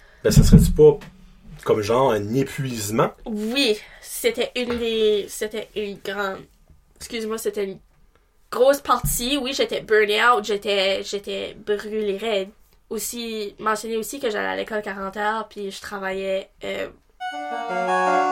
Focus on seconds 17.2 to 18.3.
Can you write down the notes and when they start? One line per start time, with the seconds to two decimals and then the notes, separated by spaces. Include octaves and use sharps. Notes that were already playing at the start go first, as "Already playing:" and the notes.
Already playing: F#5
17.32 D4
17.51 A#3
17.69 F#3 F5
17.87 F#4 G#5
18.06 D4 F5